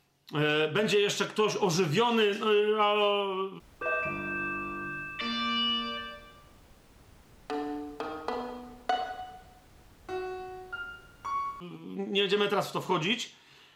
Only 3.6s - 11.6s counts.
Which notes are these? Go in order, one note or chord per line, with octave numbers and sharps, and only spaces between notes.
B4 D#5 D6 G6 E7
G1 D7
A#3 D5
D3
D#3
B3
F#5
F#4
F6
C#6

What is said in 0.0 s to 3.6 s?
będzie jeszcze ktoś ożywiony, no,